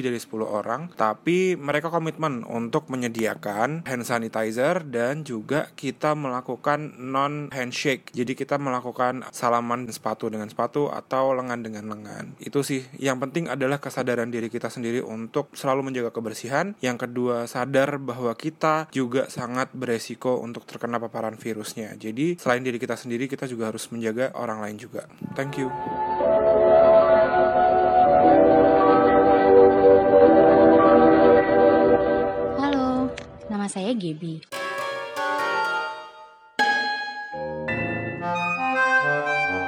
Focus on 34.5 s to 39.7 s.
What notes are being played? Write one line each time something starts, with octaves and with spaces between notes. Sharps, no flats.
F#3 G3 E4 C#5
A#4 D5
D4 G4 G#4 C#5 C#6
F3 G3 A3 A#4 A#5
D#5
G#5
D#2 D#4 C5 G#5
E2 A2 C#3 F4 A6 B6 E7
F3
D#6
C4
C5
D3
G5
F#2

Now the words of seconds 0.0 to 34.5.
dari 10 orang, tapi mereka komitmen untuk menyediakan hand sanitizer dan juga kita melakukan non handshake. Jadi kita melakukan salaman sepatu dengan sepatu atau lengan dengan lengan. Itu sih yang penting adalah kesadaran diri kita sendiri untuk selalu menjaga kebersihan. Yang kedua, sadar bahwa kita juga sangat beresiko untuk terkena paparan virusnya. Jadi selain diri kita sendiri, kita juga harus menjaga orang lain juga. Thank you. Saya Gebi.